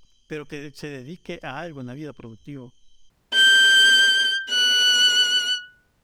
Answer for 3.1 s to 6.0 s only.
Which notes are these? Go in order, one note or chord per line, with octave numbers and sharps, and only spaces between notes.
G6
F#6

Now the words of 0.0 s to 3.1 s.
pero que se dedique a algo en la vida productiva.